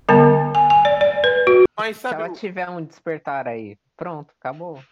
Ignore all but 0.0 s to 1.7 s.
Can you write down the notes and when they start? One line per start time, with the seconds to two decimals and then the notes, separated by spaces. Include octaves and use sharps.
0.09 D3 G3 B3 A5
0.55 G#5
0.70 G#5
0.85 D5
1.01 D5
1.24 B4
1.47 F#4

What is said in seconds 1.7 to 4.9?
Mas Se sabe, ela o- tiver um despertar aí, pronto, acabou.